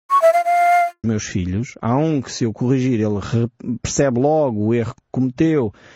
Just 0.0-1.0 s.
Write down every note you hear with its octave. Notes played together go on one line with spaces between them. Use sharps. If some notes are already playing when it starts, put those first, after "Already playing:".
C#6
E5
F5
F5